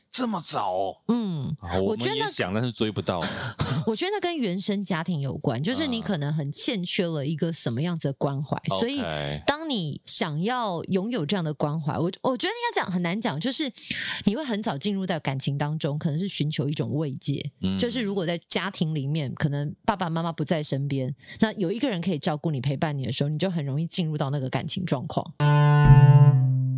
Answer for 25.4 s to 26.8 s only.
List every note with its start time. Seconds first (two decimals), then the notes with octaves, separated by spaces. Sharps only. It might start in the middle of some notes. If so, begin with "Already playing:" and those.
Already playing: D3
25.85 C3